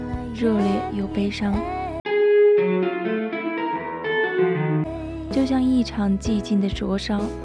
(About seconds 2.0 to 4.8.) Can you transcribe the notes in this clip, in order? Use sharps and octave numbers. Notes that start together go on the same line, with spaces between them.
G#4
F#3
F4
A3
E4
A#4
E2
A4
F#4
F3
D#3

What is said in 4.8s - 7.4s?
就像一场寂静的灼烧，